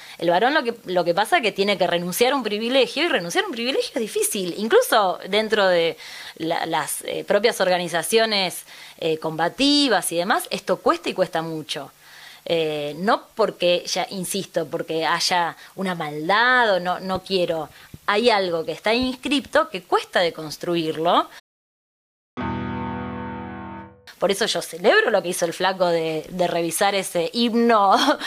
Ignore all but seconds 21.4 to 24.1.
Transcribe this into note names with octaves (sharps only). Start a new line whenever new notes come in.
E2 G2 B2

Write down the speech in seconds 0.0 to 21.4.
El varón lo que, lo que pasa es que tiene que renunciar a un privilegio y renunciar a un privilegio es difícil. Incluso dentro de la- las eh, propias organizaciones eh, combativas y demás, esto cuesta y cuesta mucho. Eh, no porque, ya insisto, porque haya una maldad o no, no quiero. Hay algo que está inscripto que cuesta de construirlo.